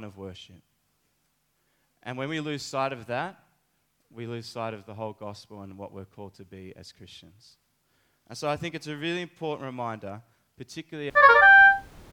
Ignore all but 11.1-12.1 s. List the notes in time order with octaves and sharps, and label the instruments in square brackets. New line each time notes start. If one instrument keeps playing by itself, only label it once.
[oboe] D5
C#5
A#4
D5
G5